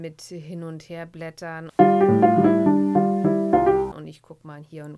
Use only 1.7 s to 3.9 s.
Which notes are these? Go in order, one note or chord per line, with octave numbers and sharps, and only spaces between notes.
G3 F4
G4
A2
F4
G3
E4
G3 D4
G3 F4
G3 E4
C2 F4
G4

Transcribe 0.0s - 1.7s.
mit hin und her blättern